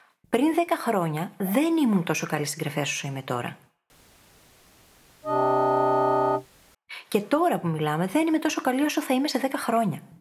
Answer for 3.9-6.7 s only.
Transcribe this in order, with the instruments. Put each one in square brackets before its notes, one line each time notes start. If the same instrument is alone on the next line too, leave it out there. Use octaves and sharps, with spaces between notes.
[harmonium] C3 D4 D#5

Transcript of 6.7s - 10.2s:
Και τώρα που μιλάμε δεν είμαι τόσο καλή όσο θα είμαι σε 10 χρόνια.